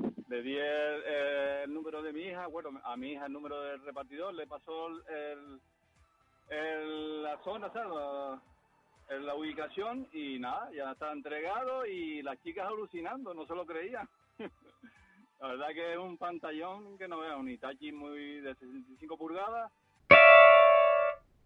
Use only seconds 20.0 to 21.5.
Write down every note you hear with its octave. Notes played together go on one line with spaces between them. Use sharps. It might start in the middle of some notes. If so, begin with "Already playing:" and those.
C#5 D5 E5 F5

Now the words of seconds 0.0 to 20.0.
le di el, número de mi hija, bueno, a mi hija el número del repartidor, le pasó el, la zona, ¿sabes? La, la ubicación y nada, ya está entregado y las chicas alucinando, no se lo creían. La verdad que es un pantallón que no veo, un Itachi muy de 65 pulgadas